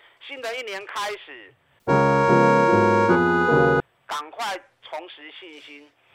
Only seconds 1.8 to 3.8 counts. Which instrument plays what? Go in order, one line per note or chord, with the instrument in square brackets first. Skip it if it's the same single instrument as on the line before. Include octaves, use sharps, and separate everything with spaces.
[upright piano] C#2 C#3 G#3 [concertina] A#4 C#5
[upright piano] C#2 C#3 F3 G#3 B3
G#2 F#3 B3 F4
[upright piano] F2 F3 B3 [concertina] G#4 B4
[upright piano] D#2 C#3 F#3 A#3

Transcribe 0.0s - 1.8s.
新的一年开始，